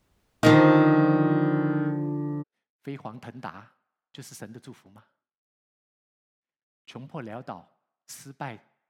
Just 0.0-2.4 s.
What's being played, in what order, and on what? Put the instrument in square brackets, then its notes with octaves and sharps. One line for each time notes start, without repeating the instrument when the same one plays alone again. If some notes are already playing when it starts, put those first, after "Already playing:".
[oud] D3 F3 D#4 [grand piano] D#3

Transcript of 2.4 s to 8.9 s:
飞黄腾达，就是神的祝福吗？穷破潦倒、失败、